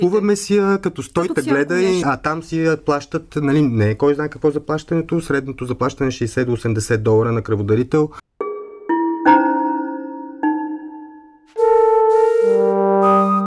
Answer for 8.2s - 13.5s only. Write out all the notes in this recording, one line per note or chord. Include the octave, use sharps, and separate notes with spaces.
G#4
E4
C#4 D#4 C5 A#5
D#4
A4 A#4
A#4
G3
D#6